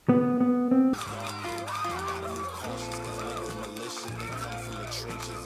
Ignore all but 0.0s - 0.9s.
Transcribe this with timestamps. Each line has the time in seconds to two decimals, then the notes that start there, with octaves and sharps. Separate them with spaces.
0.09 B3
0.41 B3
0.71 C4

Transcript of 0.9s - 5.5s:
They come from the trenches.